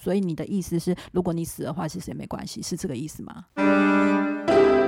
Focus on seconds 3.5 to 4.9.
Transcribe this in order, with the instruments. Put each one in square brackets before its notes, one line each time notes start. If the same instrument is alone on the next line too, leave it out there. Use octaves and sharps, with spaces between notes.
[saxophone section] G3 G#3 D4
[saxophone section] D2 G#3 C4 [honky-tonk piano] E4 G4